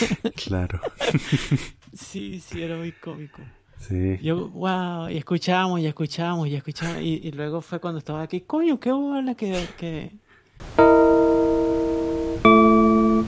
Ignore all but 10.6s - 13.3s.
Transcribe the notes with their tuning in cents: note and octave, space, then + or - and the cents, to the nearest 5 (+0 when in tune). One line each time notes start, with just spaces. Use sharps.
E4 +0 A#4 -15 D#5 +0
A3 +0 E4 +40 D6 -30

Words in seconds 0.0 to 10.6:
claro, sí, sí, era muy cómico. sí, Yo, wow, y escuchábamos, y escuchábamos, y escuchábamos. Y, y luego fue cuando estaba aquí, coño, qué bola que, que,